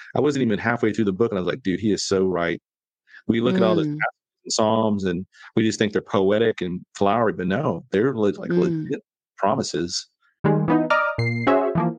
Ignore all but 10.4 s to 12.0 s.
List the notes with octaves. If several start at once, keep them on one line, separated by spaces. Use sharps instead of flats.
D#3 G3 G#3
E3 B3 D#4
D5 D#5 A#5 D6 D#6 F6
A#2 C7
C#4 F#4 G#4 C5 C#5 E5
E3 F3 A#3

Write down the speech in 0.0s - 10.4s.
I wasn't even halfway through the book, and I was like, dude, he is so right. We look mm. at all the mm. psalms, and we just think they're poetic and flowery, but no, they're like mm. legit promises,